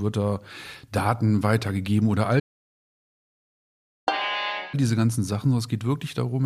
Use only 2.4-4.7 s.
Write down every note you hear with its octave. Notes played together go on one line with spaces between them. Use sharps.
D3 F#3 G#3 G4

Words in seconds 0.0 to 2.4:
wird da Daten weitergegeben oder all